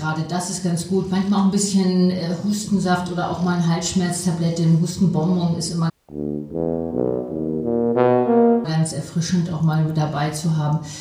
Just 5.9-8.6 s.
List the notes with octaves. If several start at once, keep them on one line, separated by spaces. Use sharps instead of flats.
D2
E2
B1
D#2
A#2
B2
A#3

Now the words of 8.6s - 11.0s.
ganz erfrischend, auch mal dabei zu haben.